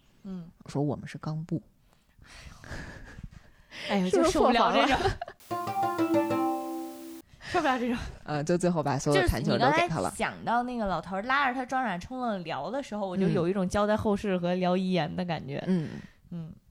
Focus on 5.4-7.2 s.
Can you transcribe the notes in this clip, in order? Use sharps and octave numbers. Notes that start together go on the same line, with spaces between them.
F4
G4
F4
E4
D4
C4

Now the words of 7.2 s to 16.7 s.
受不了这种。嗯，就最后把所有的弹球都给他了。想到那个老头儿拉着他装傻充愣聊的时候，我就嗯有一种交代后事和聊遗言的感觉。嗯嗯